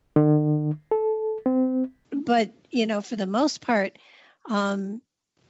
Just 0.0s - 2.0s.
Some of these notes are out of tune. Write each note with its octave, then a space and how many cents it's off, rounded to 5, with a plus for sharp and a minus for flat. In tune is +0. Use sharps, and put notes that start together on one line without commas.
D3 +45
A4 -15
C4 -25